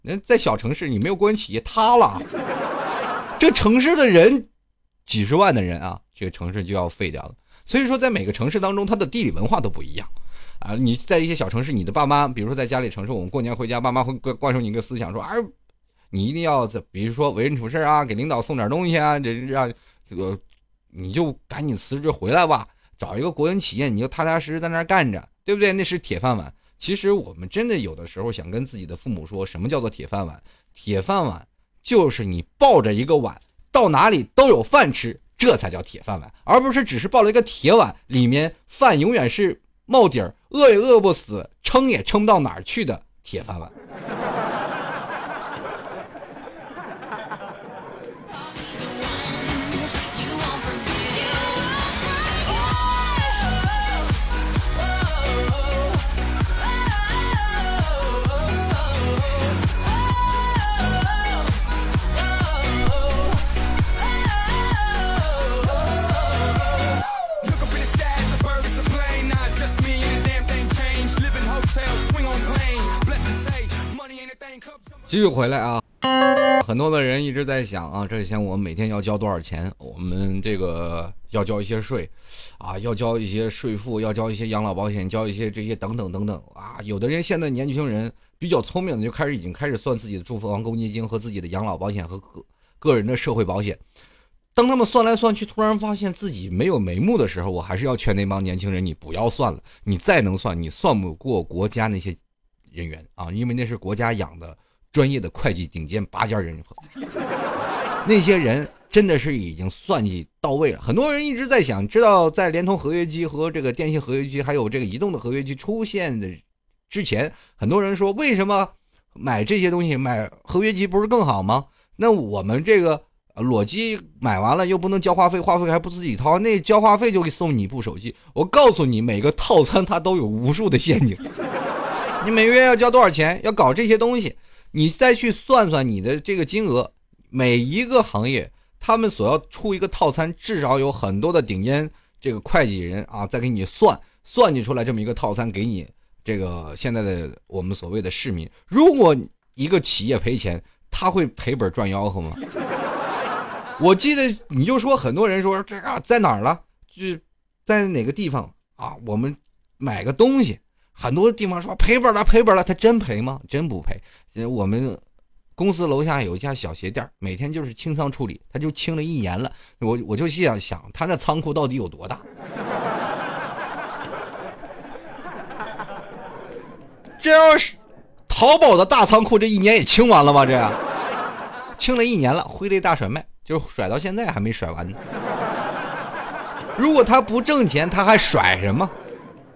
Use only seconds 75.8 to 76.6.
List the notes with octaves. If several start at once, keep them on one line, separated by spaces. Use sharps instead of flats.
C4 C5
C#5
C4 D5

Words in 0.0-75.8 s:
人在小城市，你没有国营企业，塌了，这城市的人几十万的人啊，这个城市就要废掉了。所以说，在每个城市当中，它的地理文化都不一样。啊，你在一些小城市，你的爸妈，比如说在家里城市，我们过年回家，爸妈会灌灌输你一个思想，说，啊，你一定要在，比如说为人处事啊，给领导送点东西啊，这让这个，你就赶紧辞职回来吧，找一个国营企业，你就踏踏实实在那干着，对不对？那是铁饭碗。其实我们真的有的时候想跟自己的父母说，什么叫做铁饭碗？铁饭碗就是你抱着一个碗，到哪里都有饭吃，这才叫铁饭碗，而不是只是抱了一个铁碗，里面饭永远是冒底儿。饿也饿不死，撑也撑不到哪儿去的铁饭碗。继续回来啊！